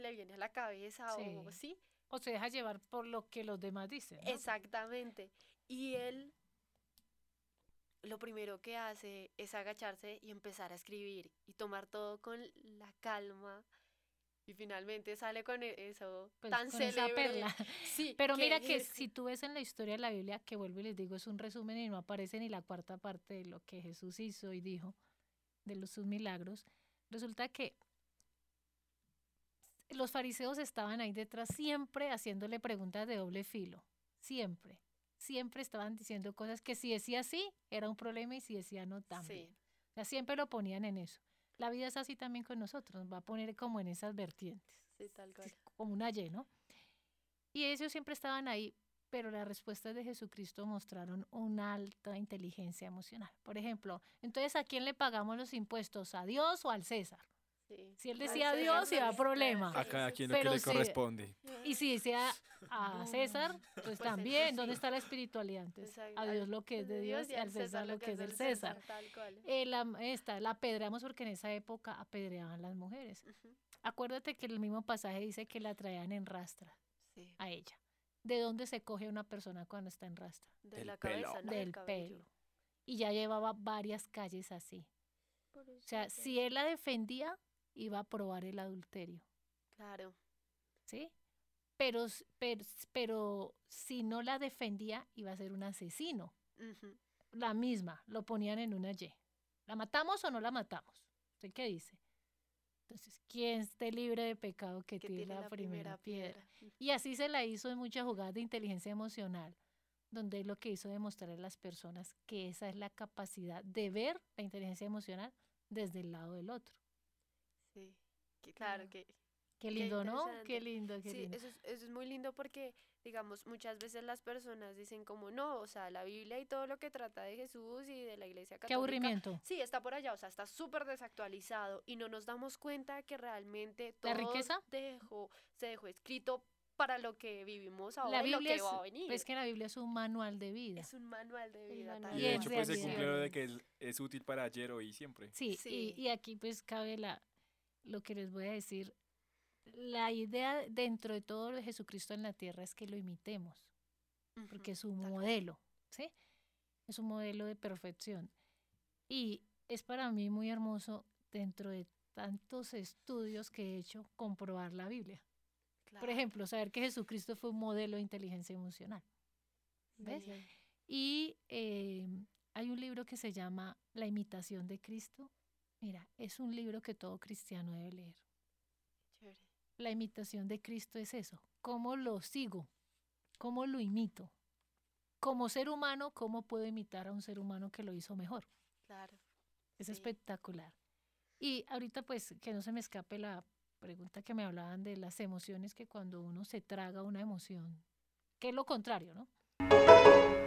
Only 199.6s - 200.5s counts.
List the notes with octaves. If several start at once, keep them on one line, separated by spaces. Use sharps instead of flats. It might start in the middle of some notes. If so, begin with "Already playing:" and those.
Already playing: F#2
G#4 C#5
B4 E5
G#4 C#5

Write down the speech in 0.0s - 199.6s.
le viene a la cabeza o sí. O se deja llevar por lo que los demás dicen. Exactamente. Y él lo primero que hace es agacharse y empezar a escribir y tomar todo con la calma y finalmente sale con e-, eso pues, tan con Esa perla. Sí, Pero mira que si tú ves en la historia de la Biblia, que vuelvo y les digo, es un resumen y no aparece ni la cuarta parte de lo que Jesús hizo y dijo, de los, sus milagros, resulta que los fariseos estaban ahí detrás siempre haciéndole preguntas de doble filo, siempre, siempre estaban diciendo cosas que si decía sí era un problema y si decía no también. O sea, siempre lo ponían en eso. La vida es así también con nosotros, va a poner como en esas vertientes. Sí, tal cual. Como una Y, ¿no? Y ellos siempre estaban ahí, pero las respuestas de Jesucristo mostraron una alta inteligencia emocional. Por ejemplo, entonces, ¿a quién le pagamos los impuestos? ¿A Dios o al César? Si él decía a Dios, iba a problema. A cada quien lo que le corresponde. Y si decía a César, pues, pues también, ¿dónde está la espiritualidad antes? A Dios lo que es de Dios y al César lo que es del César. Eh, la, esta, la apedreamos porque en esa época apedreaban las mujeres. Acuérdate que el mismo pasaje dice que la traían en rastra a ella. ¿De dónde se coge una persona cuando está en rastra? De la cabeza, Del pelo. Y ya llevaba varias calles así. O sea, si él la defendía, iba a probar el adulterio. Claro. ¿Sí? Pero, pero, si no la defendía, iba a ser un asesino. La misma, lo ponían en una Y. ¿La matamos o no la matamos? ¿Usted qué dice? Entonces, ¿quién esté libre de pecado que, tiene la, primera, piedra? Y así se la hizo en muchas jugadas de inteligencia emocional, donde lo que hizo demostrar a las personas que esa es la capacidad de ver la inteligencia emocional desde el lado del otro. Sí, claro, que... Qué lindo, ¿no? Qué lindo, qué sí, lindo. Eso es, eso es muy lindo porque, digamos, muchas veces las personas dicen como, no, o sea, la Biblia y todo lo que trata de Jesús y de la iglesia católica. Qué aburrimiento. Sí, está por allá, o sea, está súper desactualizado y no nos damos cuenta que realmente todo ¿La riqueza? Dejó, se dejó escrito para lo que vivimos ahora la y lo que va a venir. Es que la Biblia es un manual de vida. Es un manual de vida. Y de hecho, pues se cumple lo de que es, útil para ayer, hoy y siempre. Sí, sí. Y, y, aquí pues cabe la, lo que les voy a decir, la idea dentro de todo de Jesucristo en la tierra es que lo imitemos, porque es un modelo, ¿sí? Es un modelo de perfección. Y es para mí muy hermoso dentro de tantos estudios que he hecho comprobar la Biblia. Por ejemplo, saber que Jesucristo fue un modelo de inteligencia emocional. ¿Ves? Y eh, hay un libro que se llama La imitación de Cristo Mira, es un libro que todo cristiano debe leer. La imitación de Cristo es eso. ¿Cómo lo sigo? ¿Cómo lo imito? Como ser humano, ¿cómo puedo imitar a un ser humano que lo hizo mejor? Claro. Es espectacular. Y ahorita, pues, que no se me escape la pregunta que me hablaban de las emociones, que cuando uno se traga una emoción, que es lo contrario, ¿no?